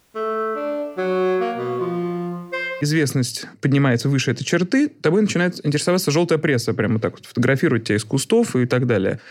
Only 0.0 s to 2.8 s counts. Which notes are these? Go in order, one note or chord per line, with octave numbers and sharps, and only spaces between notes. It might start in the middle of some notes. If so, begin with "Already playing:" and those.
A3
D4
F#3
A#3
B2
F3
C5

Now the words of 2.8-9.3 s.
известность поднимается выше этой черты, тобой начинает интересоваться желтая пресса, прямо так вот фотографировать тебя из кустов и так далее.